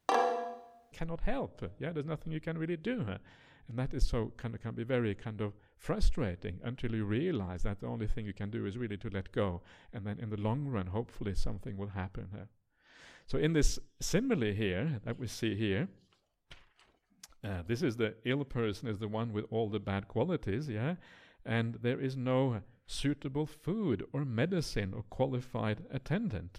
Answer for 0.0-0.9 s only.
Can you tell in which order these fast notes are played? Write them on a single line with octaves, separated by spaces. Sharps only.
G4 B3 A#3